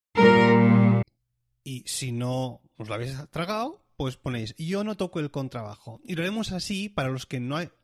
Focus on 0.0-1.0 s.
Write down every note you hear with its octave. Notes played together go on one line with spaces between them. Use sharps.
A#2 G3 A#4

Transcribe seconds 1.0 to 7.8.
Y si no os lo habéis tragado, pues ponéis yo no toco el contrabajo. Y lo haremos así para los que no, hay,